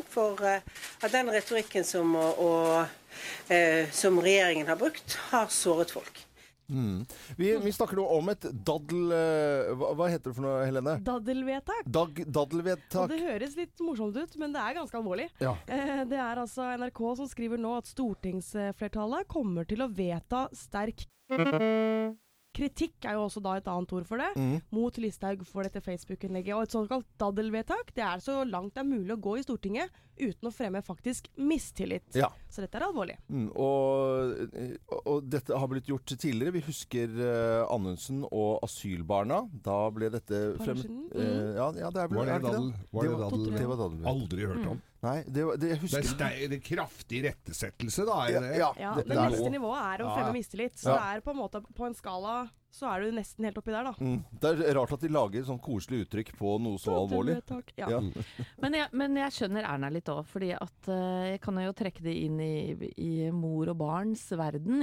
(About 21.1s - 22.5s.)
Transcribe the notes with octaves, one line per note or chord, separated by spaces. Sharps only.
C4
E3
C#4
D#3
A3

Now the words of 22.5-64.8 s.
kritikk, er jo også da et annet ord for det, Mm. mot Listhaug for dette Facebook-innlegget. Og et såkalt daddelvedtak, det er så langt det er mulig å gå i Stortinget uten å fremme faktisk mistillit. Ja. Så dette er alvorlig. Mm, og, og, og dette har blitt gjort tidligere. Vi husker uh, Anundsen og asylbarna. Da ble dette Par år frem... siden. eh, ja, ja, det er vel Var det det, daddel? Var det daddel? Det var daddel. Aldri hørt om. Nei, det, det jeg Det er, husker det er kraftig rettesettelse, da. Er det? Ja, Ja, det, det, er neste nivået er å Ja. fremme mistillit. Så Ja. det er på en måte på en skala så er du nesten helt oppi der, da. Mm, det er rart at de lager sånn koselig uttrykk på noe så alvorlig. Ja. Ja. Men jeg, men jeg skjønner Erna litt òg, fordi at eh, jeg kan jo trekke det inn i, i mor og barns verden.